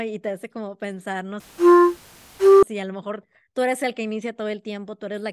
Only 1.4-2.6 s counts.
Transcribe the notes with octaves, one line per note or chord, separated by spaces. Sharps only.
F4
G4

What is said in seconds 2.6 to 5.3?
Si a lo mejor tú eres el que inicia todo el tiempo, tú eres la